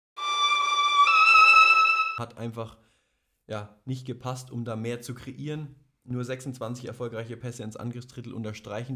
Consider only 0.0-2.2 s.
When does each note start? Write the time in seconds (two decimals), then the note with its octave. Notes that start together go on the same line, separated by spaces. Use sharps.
0.20 D6
0.64 D6
1.07 E6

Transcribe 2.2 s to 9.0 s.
hat einfach ja, nicht gepasst, um da mehr zu kreieren. Nur 26 erfolgreiche Pässe ins Angriffsdrittel unterstreichen